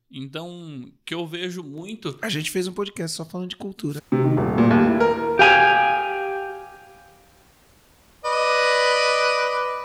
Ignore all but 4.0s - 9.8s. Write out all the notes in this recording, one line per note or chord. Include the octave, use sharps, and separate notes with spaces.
C3
D#3
D#1
A#2
D#2
E4
A#4
G4 F5 G#5
B4 D5 D#5